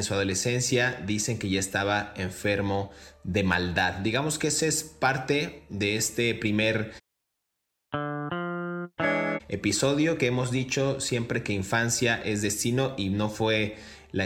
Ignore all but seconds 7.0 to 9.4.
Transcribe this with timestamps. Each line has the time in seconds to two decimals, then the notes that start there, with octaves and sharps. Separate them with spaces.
7.94 D3
8.31 F3
9.00 E3 G#3 D4 C#5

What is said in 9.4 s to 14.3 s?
episodio que hemos dicho siempre que infancia es destino y no fue la